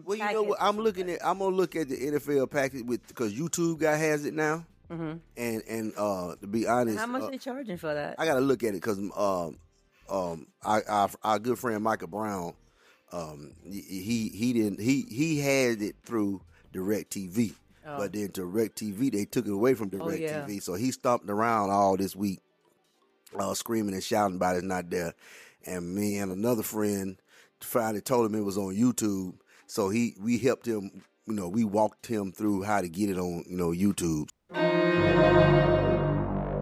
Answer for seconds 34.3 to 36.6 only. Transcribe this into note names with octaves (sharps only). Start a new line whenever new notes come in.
E3 F3 D#4
G1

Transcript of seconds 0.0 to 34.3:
Well, you know what? I'm looking at. I'm gonna look at the NFL package with because YouTube guy has it now. Mm-hmm. And and uh, to be honest, How much uh, they charging for that? I got to look at it because um um I, I our good friend Michael Brown um he he didn't he he had it through DirecTV, but then DirecTV they took it away from Direct Oh, yeah. TV, so he stomped around all this week, uh, screaming and shouting about it's not there. And me and another friend finally told him it was on YouTube, so he we helped him. You know, we walked him through how to get it on you know YouTube.